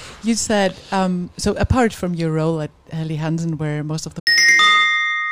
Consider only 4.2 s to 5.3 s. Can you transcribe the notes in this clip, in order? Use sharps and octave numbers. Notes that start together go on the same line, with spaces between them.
A#6
C7
C7
D#6